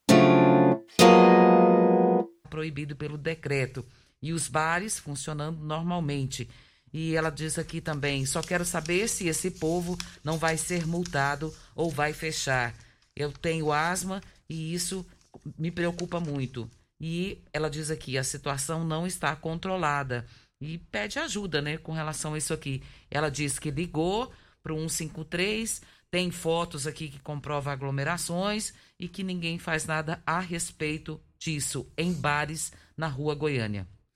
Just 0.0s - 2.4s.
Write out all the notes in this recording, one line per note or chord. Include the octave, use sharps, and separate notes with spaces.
C#3 F3 F#3 A3 D4
F3 F#3 G#3 A#3 B3 D#5